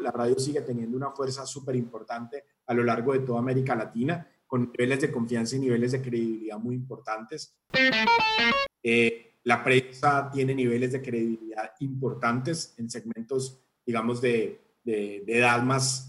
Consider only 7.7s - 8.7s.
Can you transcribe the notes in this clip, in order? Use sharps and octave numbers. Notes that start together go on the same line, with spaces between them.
C4
A3
A#4
A4
A#3
C#5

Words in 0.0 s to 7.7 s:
la radio sigue teniendo una fuerza súper importante a lo largo de toda América Latina, con niveles de confianza y niveles de credibilidad muy importantes.